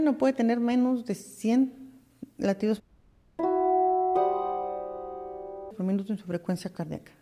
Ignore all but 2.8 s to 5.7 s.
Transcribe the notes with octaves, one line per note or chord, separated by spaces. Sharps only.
E4 F#4
G3 C5 F#5 D#6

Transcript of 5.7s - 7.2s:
por minuto en su frecuencia cardíaca.